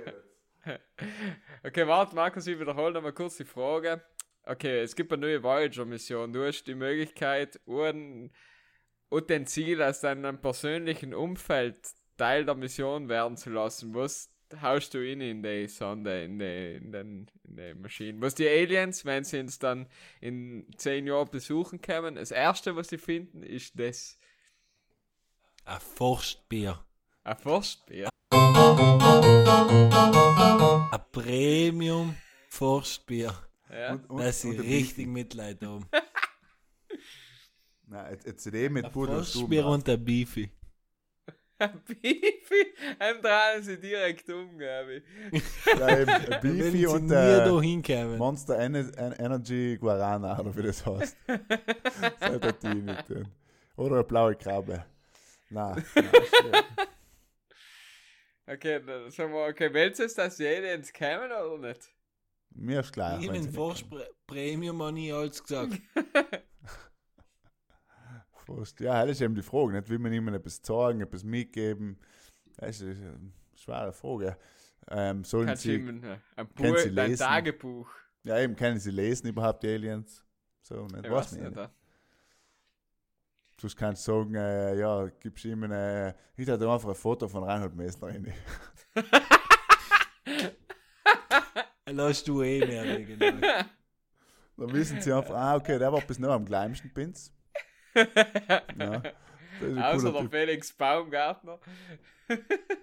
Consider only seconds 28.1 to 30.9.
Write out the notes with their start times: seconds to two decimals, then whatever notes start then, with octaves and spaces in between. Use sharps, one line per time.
28.32 C3 C5
28.55 D#3 A#3 C#4
28.77 C3
29.00 D#3 A#3 C#4
29.22 A#2 A#4
29.46 A3 C#4
29.69 A#2
29.91 A3 C#4
30.13 D#3 C#5
30.37 F#3 A3
30.59 D#3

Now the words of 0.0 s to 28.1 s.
Okay, warte, Markus, ich wiederhole nochmal kurz die Frage. Okay, es gibt eine neue Voyager-Mission. Du hast die Möglichkeit, ein Utensil aus deinem persönlichen Umfeld Teil der Mission werden zu lassen. Was haust du in in die Sonde, in die, in den, in die Maschine? Was die Aliens, wenn sie uns dann in zehn Jahren besuchen kommen, das erste, was sie finden, ist das. Ein Forstbier. Ein Forstbier.